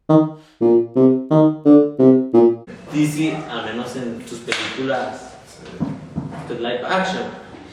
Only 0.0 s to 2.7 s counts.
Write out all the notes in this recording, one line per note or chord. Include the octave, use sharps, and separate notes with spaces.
D#3
A#2
C3
D#3
D3
C3
A#2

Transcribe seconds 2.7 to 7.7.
DC, al menos en sus películas de live action.